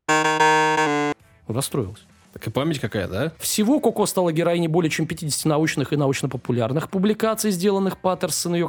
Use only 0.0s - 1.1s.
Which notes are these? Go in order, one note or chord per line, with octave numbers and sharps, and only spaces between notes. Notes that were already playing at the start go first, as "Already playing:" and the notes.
D#3
D#3
D#3
D#3
D3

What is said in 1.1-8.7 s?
Расстроилась. Так и память какая, да? Всего Коко стала героиней более чем 50 научных и научно-популярных публикаций, сделанных Паттерсон и ее